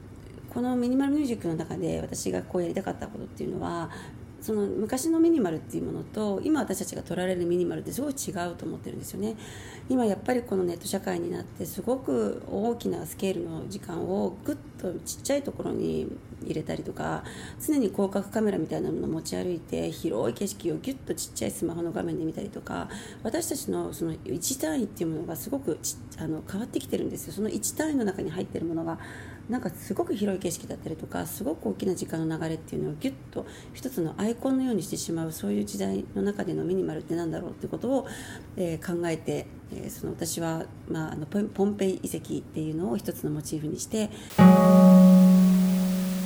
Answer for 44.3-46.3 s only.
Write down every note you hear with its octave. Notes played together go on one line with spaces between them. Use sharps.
F#3 G#3